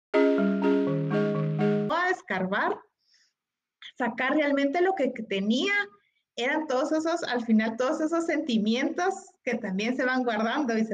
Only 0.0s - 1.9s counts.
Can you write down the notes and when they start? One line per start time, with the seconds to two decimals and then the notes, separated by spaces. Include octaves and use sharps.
0.14 C#4 F4 G#4 D#5
0.38 G3
0.62 C#4 F4 G#4 D#5
0.87 D#3
1.11 G#3 D#4 G#4 D#5
1.35 D#3
1.59 G#3 D#4 G#4 D#5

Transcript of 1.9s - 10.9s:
a escarbar, sacar realmente lo que tenía, eran todos esos, al final, todos esos sentimientos que también se van guardando y se